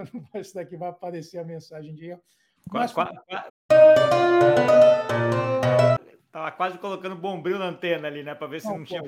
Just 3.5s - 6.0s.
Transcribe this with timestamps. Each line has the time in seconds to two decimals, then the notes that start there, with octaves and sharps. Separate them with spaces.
3.70 D#4
3.96 D5
4.11 F4
4.41 D3
4.57 B3
4.68 D#5
4.82 A4
5.09 A#2
5.32 C4
5.63 B2
5.79 E5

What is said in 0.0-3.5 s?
isso daqui vai aparecer a mensagem de erro. Quase, quase,